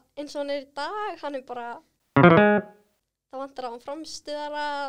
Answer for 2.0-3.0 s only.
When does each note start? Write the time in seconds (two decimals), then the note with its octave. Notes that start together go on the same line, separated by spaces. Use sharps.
2.16 C#3
2.23 F3
2.30 E3
2.37 G#3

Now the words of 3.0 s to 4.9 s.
það vantar á hann framstuðara,